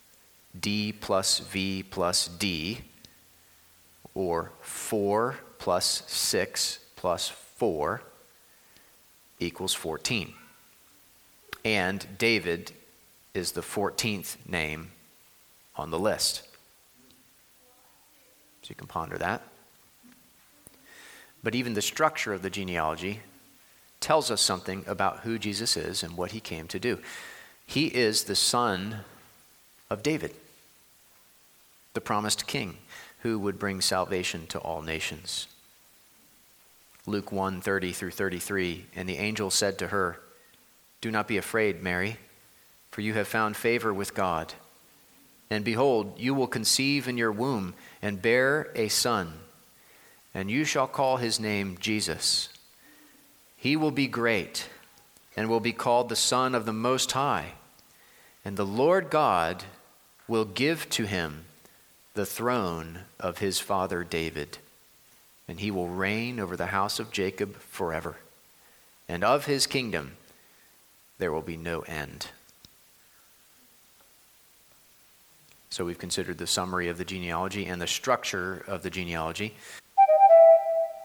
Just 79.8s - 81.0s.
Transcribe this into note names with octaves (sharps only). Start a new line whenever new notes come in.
G5
D#5
G5
E5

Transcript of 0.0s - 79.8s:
D plus V plus D, or 4 plus 6 plus 4 equals 14. And David is the 14th name on the list. So you can ponder that. But even the structure of the genealogy tells us something about who Jesus is and what he came to do. He is the son of David, the promised king who would bring salvation to all nations. Luke 1 30 through 33. And the angel said to her, Do not be afraid, Mary, for you have found favor with God. And behold, you will conceive in your womb and bear a son, and you shall call his name Jesus. He will be great and will be called the Son of the Most High. And the Lord God will give to him the throne of his father David, and he will reign over the house of Jacob forever. And of his kingdom there will be no end. So we've considered the summary of the genealogy and the structure of the genealogy.